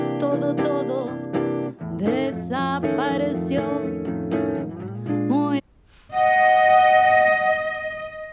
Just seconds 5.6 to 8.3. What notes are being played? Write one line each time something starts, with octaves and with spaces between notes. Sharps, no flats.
D#5 F#5